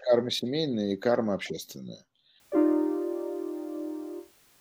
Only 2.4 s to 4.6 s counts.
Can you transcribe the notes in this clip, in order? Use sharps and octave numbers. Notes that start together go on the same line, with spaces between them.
D#4 F4 G4 D5